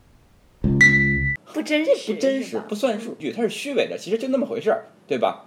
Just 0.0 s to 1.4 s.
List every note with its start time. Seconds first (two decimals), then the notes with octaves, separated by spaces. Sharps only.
0.64 C#2
0.81 B6